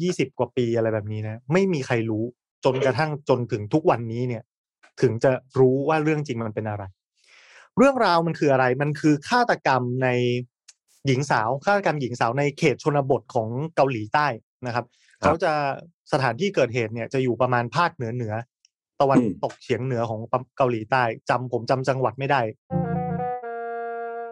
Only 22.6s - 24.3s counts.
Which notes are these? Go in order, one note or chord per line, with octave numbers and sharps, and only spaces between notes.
F#2 D3 F3 C4
A#3
B3
A#3
B3
A#3